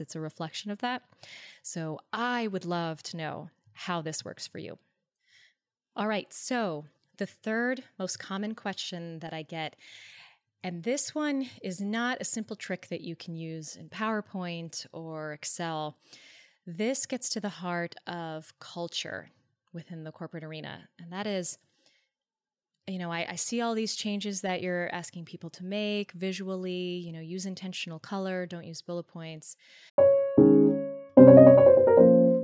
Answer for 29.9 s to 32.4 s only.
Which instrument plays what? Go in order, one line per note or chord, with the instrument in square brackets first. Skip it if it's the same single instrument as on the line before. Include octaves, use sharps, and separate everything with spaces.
[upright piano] C#5
D#3 G#3 C#4
C3 G3 C#4 C5
C#5
D#5
C#5
C#5
C5
C5
A#4
F3 A#3 C#4 C5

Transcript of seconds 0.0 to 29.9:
It's a reflection of that. So I would love to know how this works for you. All right. So the third most common question that I get and this one is not a simple trick that you can use in PowerPoint or Excel. This gets to the heart of culture within the corporate arena, and that is you know, I, I, see all these changes that you're asking people to make visually, you know, use intentional color, don't use bullet points.